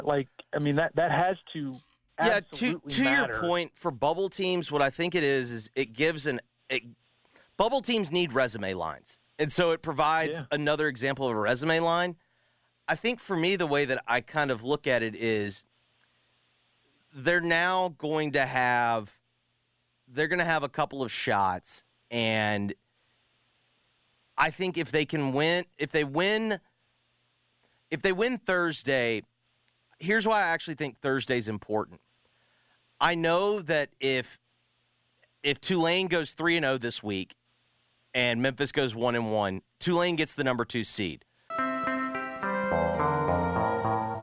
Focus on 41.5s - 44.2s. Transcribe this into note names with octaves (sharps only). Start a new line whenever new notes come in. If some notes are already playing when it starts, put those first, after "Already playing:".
Already playing: E5
C4
C4
G4
G3 C5
E2
D3 A#4
F2
A2
A2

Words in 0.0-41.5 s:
Like, I mean, that that has to. Yeah, to to matter. your point, for bubble teams, what I think it is is it gives an it, bubble teams need resume lines, and so it provides yeah. another example of a resume line. I think for me, the way that I kind of look at it is they're now going to have they're going to have a couple of shots and I think if they can win if they win if they win Thursday here's why I actually think Thursday's important. I know that if if Tulane goes 3 and 0 this week and Memphis goes 1 and 1, Tulane gets the number 2 seed.